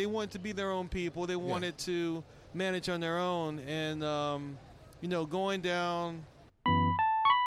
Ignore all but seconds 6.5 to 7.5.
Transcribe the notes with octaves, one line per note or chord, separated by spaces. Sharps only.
F#2 E3 B3 B5
A5
C#6
B5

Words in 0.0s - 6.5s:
They wanted to be their own people. They wanted to manage on their own, and um, you know, going down.